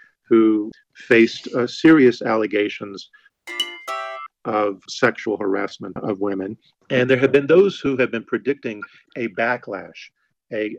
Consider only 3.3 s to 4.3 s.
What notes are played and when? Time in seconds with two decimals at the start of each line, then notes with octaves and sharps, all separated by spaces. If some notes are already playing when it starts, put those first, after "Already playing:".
3.47 D4 F4 B5 C7
3.60 F#7
3.88 G4 C#5 E5 D6 E6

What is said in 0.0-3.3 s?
who faced uh, serious allegations